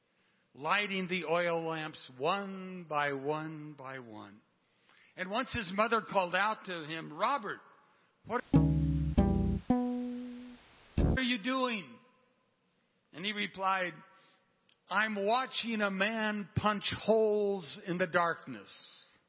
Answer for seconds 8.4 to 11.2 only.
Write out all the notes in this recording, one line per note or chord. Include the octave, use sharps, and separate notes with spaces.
C#2 D#3 C#4
A#1 E2 G3
B3
D1 A1 D2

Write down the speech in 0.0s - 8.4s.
lighting the oil lamps one by one by one. And once his mother called out to him, Robert, what